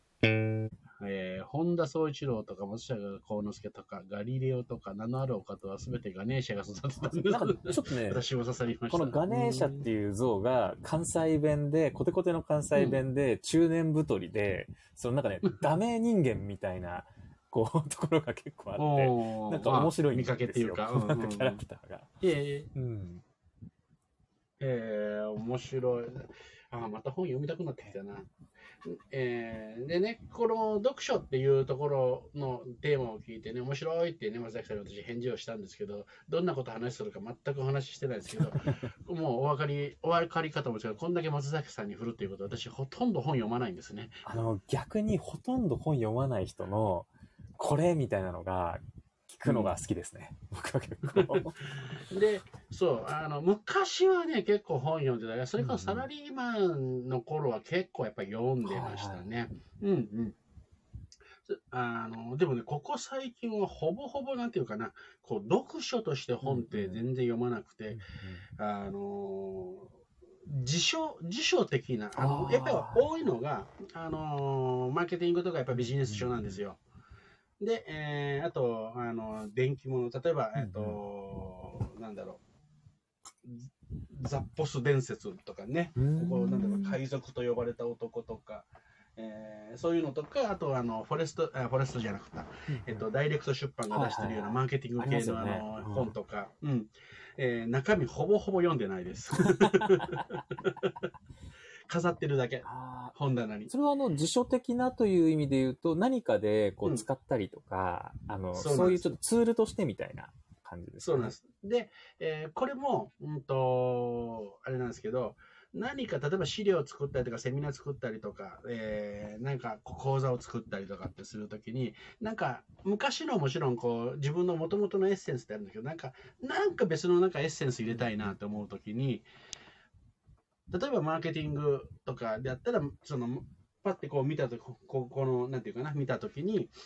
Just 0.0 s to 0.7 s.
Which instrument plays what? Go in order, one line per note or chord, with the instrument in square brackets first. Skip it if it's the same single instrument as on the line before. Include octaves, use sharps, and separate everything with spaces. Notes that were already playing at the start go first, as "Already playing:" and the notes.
[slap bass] A2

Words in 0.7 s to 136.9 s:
えー、本田宗一郎とか松下幸之助とか、ガリレオとか、名のあるお方は全てガネーシャが育てたんです。なんかちょっとね、私も刺さりました。このガネーシャっていう像が関西弁で、コテコテの関西弁で、中年太りで、そのなんかね、ダメ人間みたいな、こう、 ところが結構あって、なんか面白いんですよ。見かけっていうか、うんうん、なんかキャラクターが。いえいえ。うん。えー、面白い。あ、また本読みたくなってきたな。えー、でね、この読書っていうところのテーマを聞いてね、面白いってね、松崎さんに私返事をしたんですけど、どんなこと話するか全くお話ししてないですけど、もうお分かり、お分かり方も違う。こんだけ松崎さんに振るっていうこと私ほとんど本読まないんですね。あの、逆にほとんど本読まない人の、これみたいなのがくのが好きですね。うん、僕は結構。で、そう、あの、昔はね、結構本読んでたけど、それからサラリーマンの頃は結構やっぱり読んでましたね。うんうん。あの、でもね、ここ最近はほぼほぼなんていうかな、こう、読書として本って全然読まなくて、うんうん、あの、辞書、辞書的な、あの、やっぱり多いのが、あの、マーケティングとかやっぱビジネス書なんですよ。で、えー、あと、あの、電気物、例えば、えっ、と、なんだろう、ザッポス伝説とかね、ここ、なんだろう、海賊と呼ばれた男とか、えー、そういうのとか、あと、あの、フォレスト、あフォレストじゃなくて、えっと、ダイレクト出版が出してるようなマーケティング系のあの、本とか、うん。えー、中身ほぼほぼ読んでないです。飾ってるだけ。本棚に。それはあの、辞書的なという意味で言うと、何かでこう使ったりとか、うん、あのそ、そういうちょっとツールとしてみたいな感じですね。そうなんです。で、えー、これも、うんと、あれなんですけど、何か、例えば資料を作ったりとか、セミナー作ったりとか、えー、なんか講座を作ったりとかってするときに、なんか、昔のもちろんこう、自分の元々のエッセンスってあるんだけど、なんか、なんか別のなんかエッセンス入れたいなって思うときに、例えばマーケティングとかであったら、その、パッてこう見たとき、ここの、なんていうかな、見たときに、